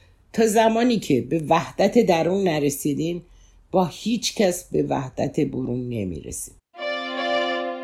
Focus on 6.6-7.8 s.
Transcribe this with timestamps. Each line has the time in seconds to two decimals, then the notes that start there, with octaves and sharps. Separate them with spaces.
6.79 C4 F4 D5
7.17 D5